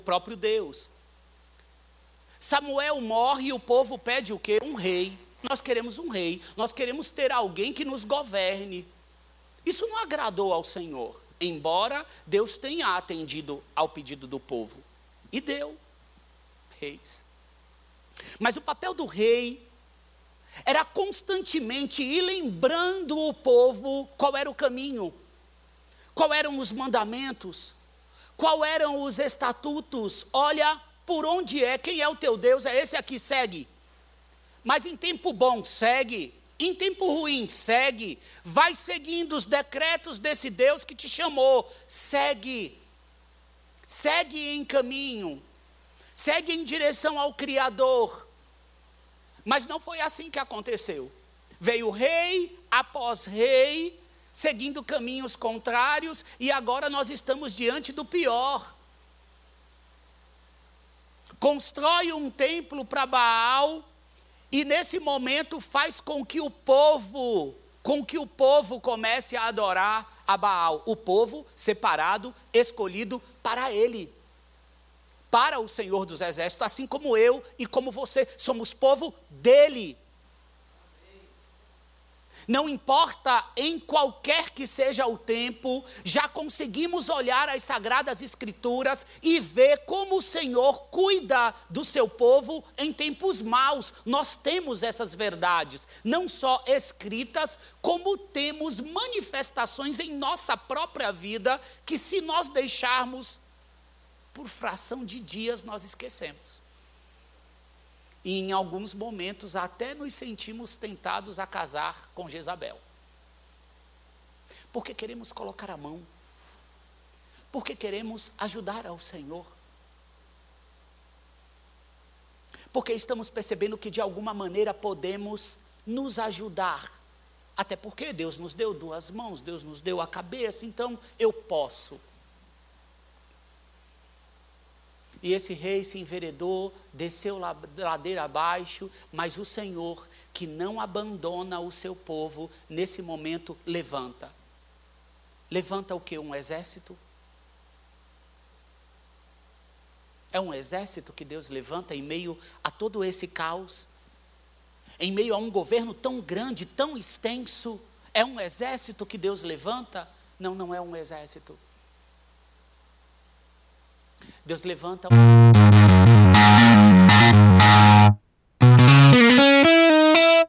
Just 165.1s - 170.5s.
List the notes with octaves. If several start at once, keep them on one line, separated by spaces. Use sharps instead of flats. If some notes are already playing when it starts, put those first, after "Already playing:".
Already playing: A#2
G#2
G#2
F#2
A#2
G#2
F#2
G#2
A#2
G#2
F#2
G#2
A#2
G#2
F#2
G#2
B2
B2
C#3
B3
A#3
B3
C#4
E4
D#4
E4